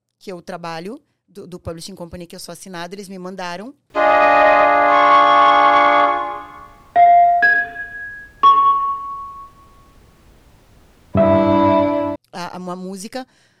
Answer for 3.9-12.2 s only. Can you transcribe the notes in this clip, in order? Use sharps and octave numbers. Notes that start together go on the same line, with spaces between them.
D4 F4 G#4 D#5
C#6
F5
G#6
C#6
G2 D4 E4 E5